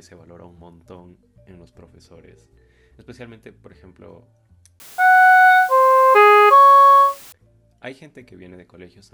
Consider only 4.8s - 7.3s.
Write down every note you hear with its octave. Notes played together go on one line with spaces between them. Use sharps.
F#5
C5
G#4
C#5